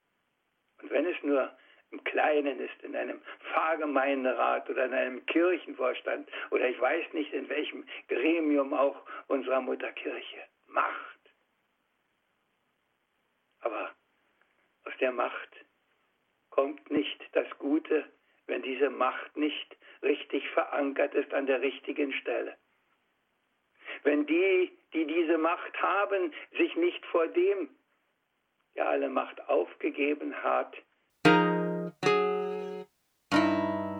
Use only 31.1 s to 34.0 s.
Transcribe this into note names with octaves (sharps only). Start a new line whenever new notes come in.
F3 D#4 G#4 A#4 D#5 A#5
F#3 G#4
G2 D#4 E4